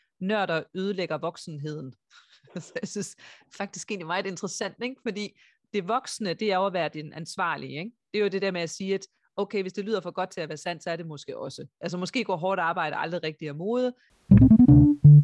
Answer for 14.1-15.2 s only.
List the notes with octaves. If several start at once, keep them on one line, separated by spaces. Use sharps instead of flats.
B1 A2 G3
C4
A3
B3
D2 C3 D4
D3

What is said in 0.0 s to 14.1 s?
nørder ødelægger voksenheden. Så jeg synes faktisk egentlig meget interessant, ikke? fordi det voksne, det er jo at være den ansvarlige. Ikke? Det er jo det der med at sige, at okay, hvis det lyder for godt til at være sandt, så er det måske også. Altså måske går hårdt arbejde aldrig rigtig af mode.